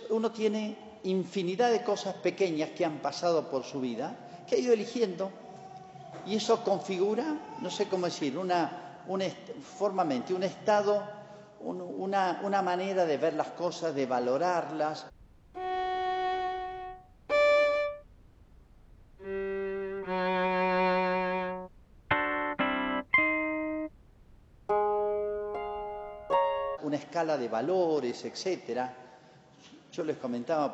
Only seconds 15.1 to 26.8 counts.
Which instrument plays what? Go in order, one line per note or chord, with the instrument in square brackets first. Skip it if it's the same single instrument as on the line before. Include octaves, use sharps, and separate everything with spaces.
[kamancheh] F#4
D5
[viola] G3
F#3
[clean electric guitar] D4 F#4 A4 C5
G3 C4 D4 E4
D#4 C6
[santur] G#3
F5
C#5 F5 A#5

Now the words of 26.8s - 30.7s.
una escala de valores, etcétera. Yo les comentaba